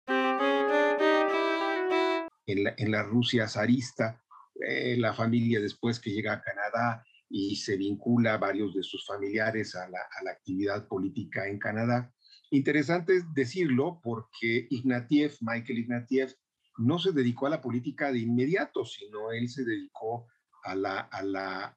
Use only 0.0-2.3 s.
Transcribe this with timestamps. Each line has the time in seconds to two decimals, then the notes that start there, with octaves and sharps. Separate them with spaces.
0.09 C4 G4
0.24 G4
0.39 C#4 G#4
0.70 D4
1.00 D#4 G4
1.30 E4
1.61 G4
1.76 F#4
1.91 E4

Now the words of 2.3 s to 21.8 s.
en la, en la Rusia zarista, eh, la familia después que llega a Canadá, y se vincula a varios de sus familiares a la, a la actividad política en Canadá. Interesante decirlo porque Ignatieff, Michael Ignatieff, no se dedicó a la política de inmediato, sino él se dedicó a la, a la,